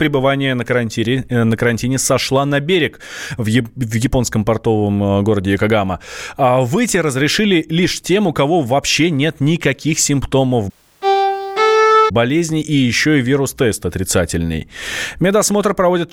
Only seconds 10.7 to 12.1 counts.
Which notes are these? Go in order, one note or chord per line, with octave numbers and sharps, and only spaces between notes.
G4
A4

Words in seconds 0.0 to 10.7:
пребывания на карантине, э, на карантине сошла на берег в, в японском портовом э, городе Якогама. А выйти разрешили лишь тем, у кого вообще нет никаких симптомов